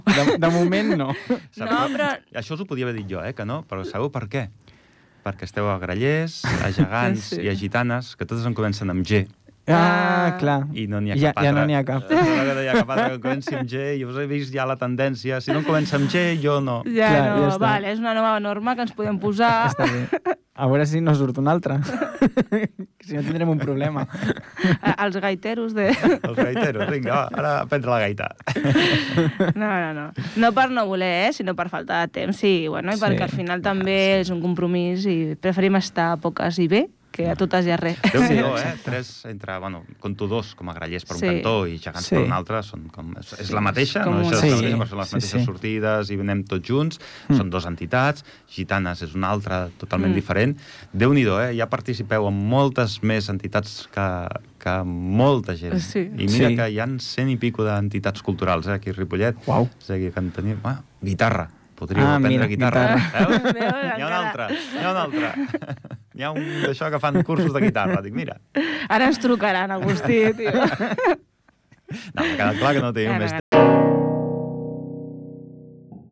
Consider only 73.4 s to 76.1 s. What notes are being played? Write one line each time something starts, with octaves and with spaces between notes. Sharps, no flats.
F#2 B2 D#3 C#4 D4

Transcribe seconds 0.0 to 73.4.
De, de moment, no. No, però... Això us ho podia haver dit jo, eh, que no? Però sabeu per què? Perquè esteu a grallers, a gegants Sí. i a gitanes, que totes en comencen amb G. Ah, Ah. clar. I no n'hi ha ja, cap ja altra. no n'hi ha cap. Eh, No n'hi ha cap altra que comenci amb G. Jo us he vist ja la tendència. Si no en comença amb G, jo no. Ja Clar, no, ja està. vale, és una nova norma que ens podem posar. Està bé. A veure si no surt un altre. si no tindrem un problema. A- Els gaiteros de... Els gaiteros, vinga, va, ara a prendre la gaita. No, no, no. No per no voler, eh, sinó per falta de temps, sí, bueno, i Sí. perquè al final també és un compromís i preferim estar poques i bé que a totes i a res. Déu-n'hi-do, eh? Tres entre, bueno, conto dos com a grallers per un Sí. cantó i gegants Sí. per un altre, són com, és, és la mateixa, Com no una- de ser la Sí. mateixa, són les Sí, mateixes sí. sortides i anem tots junts, Mm. són dos entitats, gitanes és una altra totalment Mm. diferent. Déu-n'hi-do, eh? Ja participeu en moltes més entitats que, que molta gent. Sí. I mira Sí. que hi han cent i pico d'entitats culturals, eh, aquí a Ripollet. Uau. És a dir, que en tenim... Ah, guitarra. Podríeu Ah, aprendre mira, guitarra. guitarra. Veus? Veus, N'hi ha un altre, n'hi ha un altre. N'hi ha un d'això que fan cursos de guitarra. Dic, mira, Ara ens trucaran, Agustí, tio. no, m'ha quedat clar que no teniu No, no, més no.